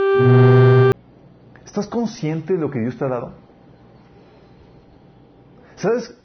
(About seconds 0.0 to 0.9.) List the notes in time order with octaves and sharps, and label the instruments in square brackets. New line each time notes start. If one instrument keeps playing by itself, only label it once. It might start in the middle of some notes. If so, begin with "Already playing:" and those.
Already playing: [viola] G4
[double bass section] B2